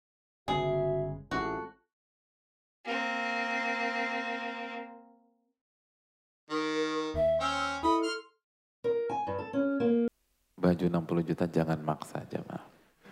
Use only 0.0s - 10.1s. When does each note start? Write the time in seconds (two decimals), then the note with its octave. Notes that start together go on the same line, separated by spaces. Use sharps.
0.48 G1 C#3 G#3 F#4 G#4 E5
1.31 A1 G#3 C4 F4 F#4 A4
2.85 A#3 C4
6.50 D#3 A#4
7.14 D#2 E5
7.40 C#4 C5 G5 E6
7.83 E4 A4 D#5 B5
8.03 C6 F6
8.84 A#4
9.09 G#5
9.27 G2
9.39 A4
9.53 C#4
9.80 A#3